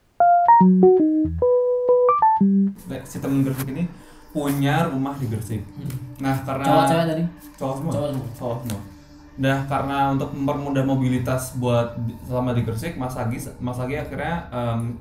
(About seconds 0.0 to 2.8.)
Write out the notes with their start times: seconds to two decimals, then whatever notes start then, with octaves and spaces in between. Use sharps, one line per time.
0.20 F5
0.48 A#5
0.61 F#3
0.83 F#4
1.00 D#4
1.25 E2
1.42 B4
1.89 B4
2.09 D6
2.22 A5
2.41 G3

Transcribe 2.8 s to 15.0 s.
si teman Gresik ini punya rumah di Gresik. Nah, karena cowok cewek tadi cowok semua, Cowok semua. cowok semua. Nah, karena untuk mempermudah mobilitas buat selama di Gresik, Mas Agi, Mas Agi akhirnya em,